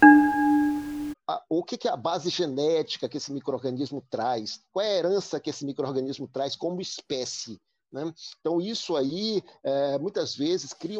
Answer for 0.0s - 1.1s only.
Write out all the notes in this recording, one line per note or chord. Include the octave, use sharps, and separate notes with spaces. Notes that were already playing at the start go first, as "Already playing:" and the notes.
D4